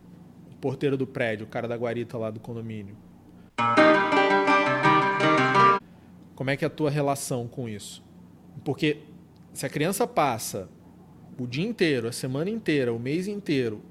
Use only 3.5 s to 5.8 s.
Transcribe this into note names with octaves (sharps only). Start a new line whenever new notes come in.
A#2
F3 A#3 D#4 G4
G3
D4 G4
G3
D4 G4
C3
D#3 G3
C3
D#3 G3
C3
G3
A#3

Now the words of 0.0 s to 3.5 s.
porteiro do prédio, o cara da guarita lá do condomínio.